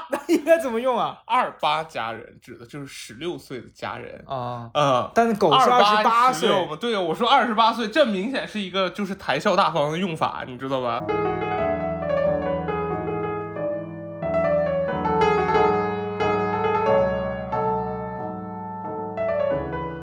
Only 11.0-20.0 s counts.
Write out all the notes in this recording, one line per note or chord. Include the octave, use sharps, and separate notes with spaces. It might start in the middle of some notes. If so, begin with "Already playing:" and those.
Already playing: G#2 E3
G#4
F#4
G#4
F#5
E2 D3 F#3 E5
E5
D5
C#5
D5
E2 D3 F#3 C#5
C#5
B4
G#4
G#2 E3 F#4
G#4
G#4
G#2 E3 D5
E2 D3 F#3 E5
E5
D5
C#5
E2 D3 F#3 B4
A4
G#4
F#4
A4
G#2 F#3 G#4
G#2 F#3 G#4
A4
G#4
A4
C#2 B2 F#3 C#5
C#2 B2 F#3 A4
G#2 F#3
G#2 F#3 A4
E5
D5
C#5
D2 C#3 E3 B4
B4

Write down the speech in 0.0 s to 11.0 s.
那应该怎么用啊？二八佳人指的就是十六岁的佳人。啊、呃，但是狗是二十八岁，26嘛，对啊，我说二十八岁，这明显是一个就是谈笑大方的用法，你知道吧？